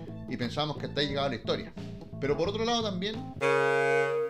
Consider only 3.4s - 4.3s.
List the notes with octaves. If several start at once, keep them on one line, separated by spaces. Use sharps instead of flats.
C#3 A#4